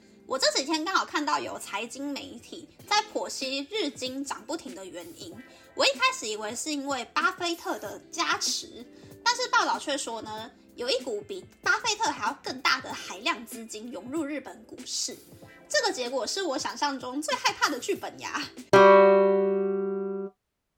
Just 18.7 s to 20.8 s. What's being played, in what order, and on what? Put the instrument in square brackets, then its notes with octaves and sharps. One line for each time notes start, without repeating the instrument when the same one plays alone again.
[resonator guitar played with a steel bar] G3 F#4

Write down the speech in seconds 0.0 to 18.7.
我这几天刚好看到有财经媒体在剖析日经涨不停的原因。我一开始以为是因为巴菲特的加持，但是报道却说呢，有一股比巴菲特还要更大的海量资金涌入日本股市。这个结果是我想象中最害怕的剧本呀！